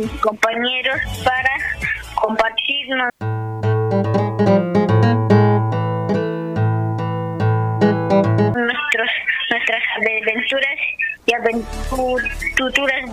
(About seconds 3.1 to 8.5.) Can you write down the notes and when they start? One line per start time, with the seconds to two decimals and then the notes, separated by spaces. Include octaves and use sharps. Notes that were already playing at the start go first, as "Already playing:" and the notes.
3.21 A2
3.63 A2 A3
3.91 G3
4.04 A2
4.14 G3
4.18 G#3
4.39 G#3
4.46 F3 G3
4.75 G#3
4.89 A2
5.03 A#3
5.30 A2 G#3
5.72 E3
6.09 G#3
6.14 E3 A3
6.56 A2
6.98 E3
7.40 A2
7.81 E3 G#3
8.10 G3
8.24 A2
8.38 G#3